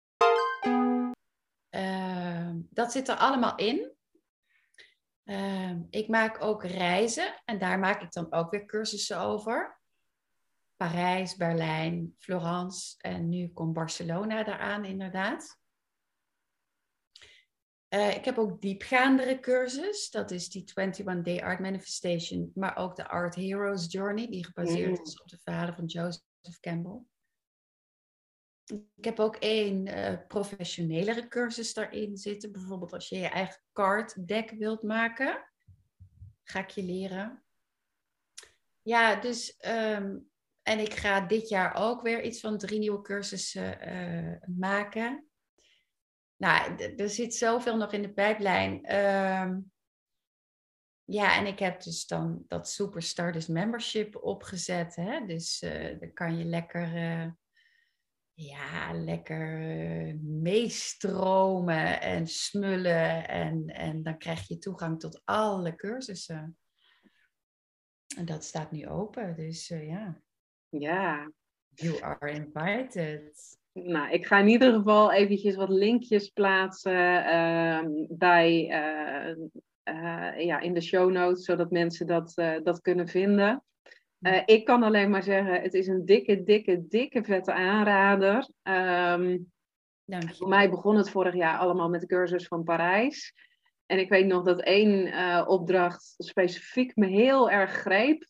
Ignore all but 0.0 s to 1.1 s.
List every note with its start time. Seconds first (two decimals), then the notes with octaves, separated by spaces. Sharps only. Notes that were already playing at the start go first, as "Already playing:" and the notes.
0.21 G#4 A#4 F5 A5 C6 D#6
0.36 C6 G6
0.63 B3 G#4 G5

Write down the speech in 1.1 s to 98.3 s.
Uh, dat zit er allemaal in. Ehm, ik maak ook reizen en daar maak ik dan ook weer cursussen over. Parijs, Berlijn, Florence en nu komt Barcelona eraan inderdaad. Uh, ik heb ook diepgaandere cursus. Dat is die 21 Day Art Manifestation, maar ook de Art Heroes Journey, die gebaseerd mm. is op de verhalen van Joseph Campbell. Ik heb ook één uh, professionelere cursus daarin zitten. Bijvoorbeeld als je je eigen card deck wilt maken, ga ik je leren. Ja, dus um, en ik ga dit jaar ook weer iets van drie nieuwe cursussen uh, maken. Nou, er zit zoveel nog in de pijplijn. Ehm, ja, en ik heb dus dan dat Superstardust Membership opgezet. Hè? Dus uh, dan kan je lekker, uh, ja, lekker meestromen en smullen. En, en dan krijg je toegang tot alle cursussen. En dat staat nu open, dus ja. Ja. You are invited. Nou, ik ga in ieder geval eventjes wat linkjes plaatsen uh, bij, uh, ja, in de show notes, zodat mensen dat, dat kunnen vinden. ik kan alleen maar zeggen, het is een dikke, dikke, dikke vette aanrader. Um, voor mij begon het vorig jaar allemaal met de cursus van Parijs. En ik weet nog dat één uh, opdracht specifiek me heel erg greep.